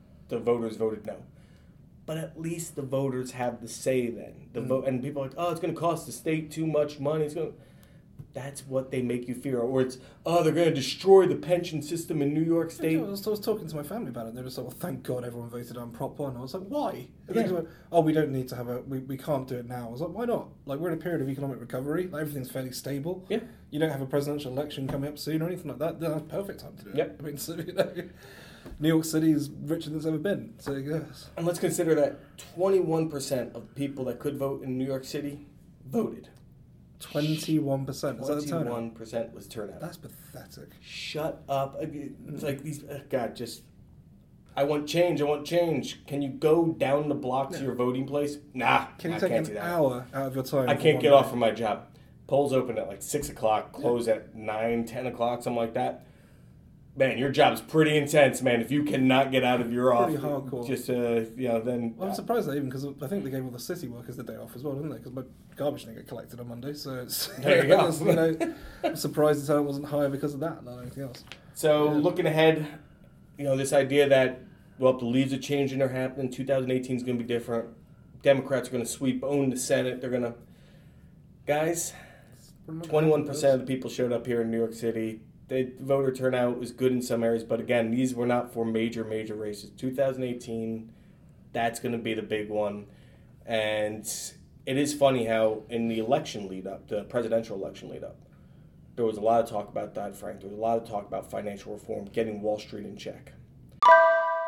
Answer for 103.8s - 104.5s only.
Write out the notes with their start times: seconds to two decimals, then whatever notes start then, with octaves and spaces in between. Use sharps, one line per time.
103.82 D6
103.85 B5
103.88 E5
103.91 G6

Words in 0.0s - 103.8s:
the voters voted no. But at least the voters have the say then. The vote and people are like, oh, it's going to cost the state too much money. It's going. That's what they make you fear, or it's oh they're going to destroy the pension system in New York I State. was, I was talking to my family about it, and they were just like, "Well, thank God everyone voted on Prop One." I was like, "Why?" Yeah. "Oh, we don't need to have a. We, we can't do it now." I was like, "Why not? Like we're in a period of economic recovery. Like, everything's fairly stable. Yeah. You don't have a presidential election coming up soon or anything like that. That's perfect time to do it. Yep. I mean, so, you know, New York City is richer than it's ever been. So yes, And let's consider that 21% of people that could vote in New York City voted. Twenty-one percent. Is that the turnout? 21% was turnout. That's pathetic. Shut up. It's like these, uh, God, just. I want change. I want change. Can you go down the block to your voting place? Nah, Can you I take can't an do that. hour out of your time? I for can't one get day? off from my job. Polls open at like six o'clock, close at nine, ten o'clock, something like that. Man, your job's pretty intense, man. If you cannot get out of your Pretty office, hardcore. just uh, you know, then Well, I'm surprised that even because I think they gave all the city workers the day off as well, didn't they? Because my garbage didn't get collected on Monday, so it's, There you go. you know, I'm surprised the wasn't higher because of that, not anything else. So Yeah. looking ahead, you know, this idea that well, the leaves are changing, they're happening. 2018 is going to be different. Democrats are going to sweep, own the Senate. They're going to, guys. 21 percent of the people showed up here in New York City. The voter turnout was good in some areas, but again, these were not for major, major races. 2018, that's going to be the big one, and it is funny how in the election lead up, the presidential election lead up, there was a lot of talk about Dodd Frank. There was a lot of talk about financial reform, getting Wall Street in check.